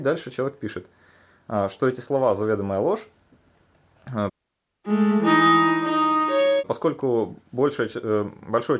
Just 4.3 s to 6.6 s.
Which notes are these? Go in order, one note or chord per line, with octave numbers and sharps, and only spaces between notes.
G#3 A3
E3 D#4
D#4
C#5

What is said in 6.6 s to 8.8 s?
поскольку большее, э, большое